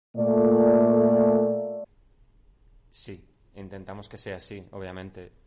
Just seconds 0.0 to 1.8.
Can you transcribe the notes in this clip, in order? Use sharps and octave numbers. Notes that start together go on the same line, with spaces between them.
A#2 A3 D5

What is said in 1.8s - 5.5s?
Sí, intentamos que sea así, obviamente.